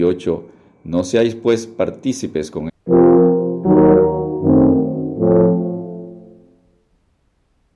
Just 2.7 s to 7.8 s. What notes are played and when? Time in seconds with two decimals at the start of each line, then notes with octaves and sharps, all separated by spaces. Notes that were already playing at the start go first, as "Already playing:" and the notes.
2.88 C3 F3 C4 F4 A#4
3.65 D#2 D#3 F#3
4.42 F#2 D#3 A3 C4
5.18 A2 F3 C4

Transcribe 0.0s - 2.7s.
y 8, No seáis pues partícipes con